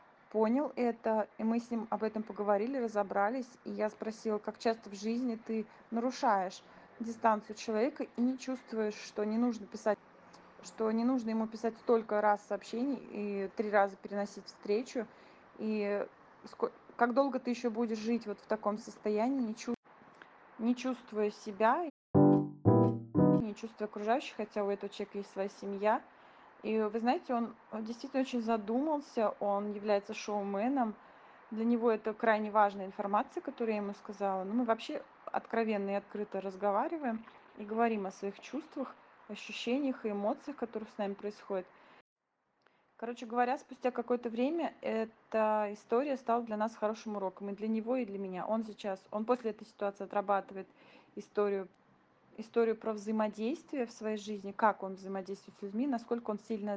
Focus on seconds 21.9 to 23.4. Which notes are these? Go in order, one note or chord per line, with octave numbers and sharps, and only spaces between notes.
D3 G3 B3 D4 F4
A#2 G3 B3 E4
D3 F#3 B3 D#4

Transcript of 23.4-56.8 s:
не чувствуя окружающих, хотя у этого человека есть своя семья. И вы знаете, он действительно очень задумался, он является шоуменом, для него это крайне важная информация, которую я ему сказала. Но мы вообще откровенно и открыто разговариваем и говорим о своих чувствах, ощущениях и эмоциях, которые с нами происходят. Короче говоря, спустя какое-то время эта история стала для нас хорошим уроком и для него, и для меня. Он сейчас, он после этой ситуации отрабатывает историю, историю про взаимодействие в своей жизни, как он взаимодействует с людьми, насколько он сильно